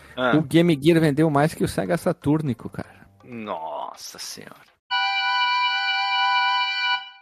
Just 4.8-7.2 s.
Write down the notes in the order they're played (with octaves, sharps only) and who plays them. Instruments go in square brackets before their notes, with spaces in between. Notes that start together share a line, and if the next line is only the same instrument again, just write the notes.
[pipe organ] G5 B5 F#6